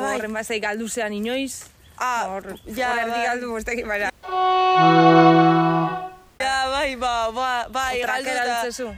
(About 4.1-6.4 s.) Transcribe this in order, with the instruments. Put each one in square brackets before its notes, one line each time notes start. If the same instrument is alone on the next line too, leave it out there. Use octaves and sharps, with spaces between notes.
[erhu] F#4
[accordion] E3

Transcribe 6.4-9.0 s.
Ja, bai, ba, ba, bai, O trakera